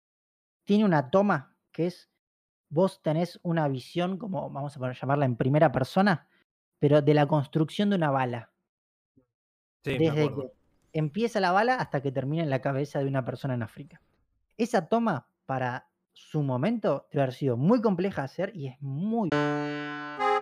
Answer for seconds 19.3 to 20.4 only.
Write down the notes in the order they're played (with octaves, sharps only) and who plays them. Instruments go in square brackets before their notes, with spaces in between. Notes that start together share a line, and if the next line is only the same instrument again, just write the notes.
[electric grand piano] D3
[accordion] C4 G#4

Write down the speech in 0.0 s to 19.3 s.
Tiene una toma que es, vos tenés una visión, como vamos a llamarla en primera persona, pero de la construcción de una bala. Sí, me Desde acuerdo. que empieza la bala hasta que termina en la cabeza de una persona en África. Esa toma, para su momento, debe haber sido muy compleja de hacer y es muy